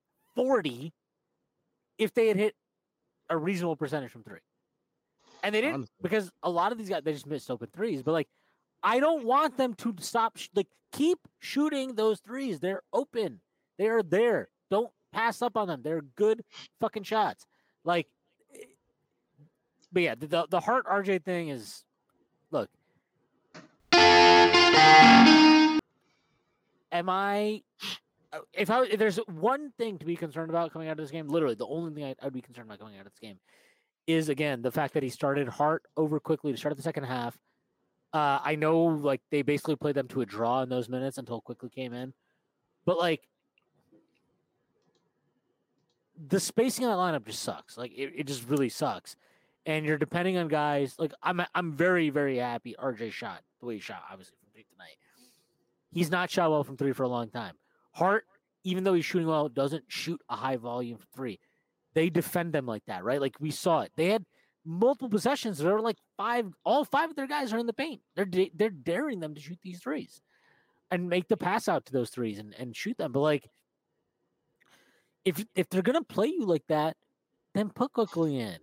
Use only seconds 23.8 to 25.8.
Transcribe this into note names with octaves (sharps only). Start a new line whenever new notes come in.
F4 A4
F4
A#4 G5
A#3 C#4
D#4